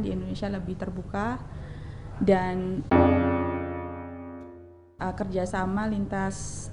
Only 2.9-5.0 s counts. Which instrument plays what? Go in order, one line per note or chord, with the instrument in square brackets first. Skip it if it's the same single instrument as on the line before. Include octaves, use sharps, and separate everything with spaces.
[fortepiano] F2 C#3 D4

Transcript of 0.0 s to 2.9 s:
di Indonesia lebih terbuka dan